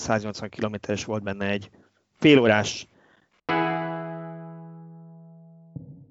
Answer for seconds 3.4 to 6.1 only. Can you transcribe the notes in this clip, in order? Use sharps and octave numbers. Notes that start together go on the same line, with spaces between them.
E3 E4 G#4 F#5